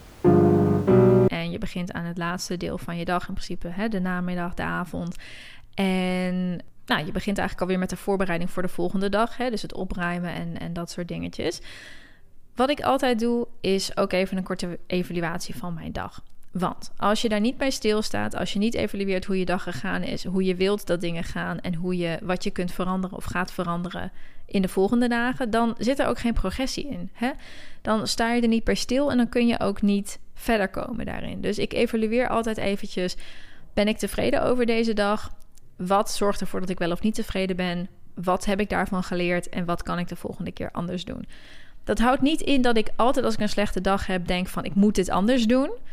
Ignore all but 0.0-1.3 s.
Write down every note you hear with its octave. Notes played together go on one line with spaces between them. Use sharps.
G1 G2 F3 G#3 F4
B1 B2 G3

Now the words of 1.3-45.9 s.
En je begint aan het laatste deel van je dag. In principe de namiddag, de avond. En nou, je begint eigenlijk alweer met de voorbereiding voor de volgende dag. Dus het opruimen en, en dat soort dingetjes. Wat ik altijd doe, is ook even een korte evaluatie van mijn dag. Want als je daar niet bij stilstaat, als je niet evalueert hoe je dag gegaan is, hoe je wilt dat dingen gaan en hoe je, wat je kunt veranderen of gaat veranderen in de volgende dagen, dan zit er ook geen progressie in. Hè? Dan sta je er niet bij stil en dan kun je ook niet verder komen daarin. Dus ik evalueer altijd eventjes, ben ik tevreden over deze dag? Wat zorgt ervoor dat ik wel of niet tevreden ben? Wat heb ik daarvan geleerd en wat kan ik de volgende keer anders doen? Dat houdt niet in dat ik altijd als ik een slechte dag heb denk van ik moet dit anders doen.